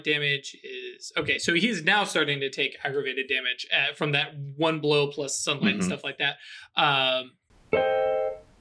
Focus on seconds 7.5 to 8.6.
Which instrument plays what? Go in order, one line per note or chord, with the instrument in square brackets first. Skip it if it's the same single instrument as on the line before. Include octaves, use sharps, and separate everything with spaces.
[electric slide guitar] A4 C5 D#5 G5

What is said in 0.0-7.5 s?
damage is okay. So he's now starting to take aggravated damage uh, from that one blow plus sunlight and Mhm. stuff like that. Um,